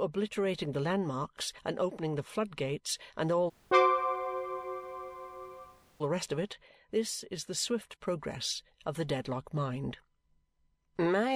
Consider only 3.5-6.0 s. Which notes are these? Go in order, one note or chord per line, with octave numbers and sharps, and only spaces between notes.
F#4 C5 C6 D6